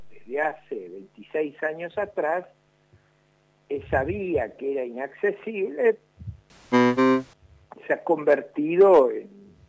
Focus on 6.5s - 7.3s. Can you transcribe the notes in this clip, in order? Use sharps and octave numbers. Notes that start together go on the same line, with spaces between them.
B2
C3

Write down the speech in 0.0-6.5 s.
Desde hace 26 años atrás, esa vía que era inaccesible